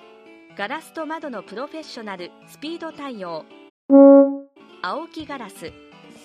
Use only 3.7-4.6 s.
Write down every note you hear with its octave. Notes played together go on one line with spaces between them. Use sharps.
C#4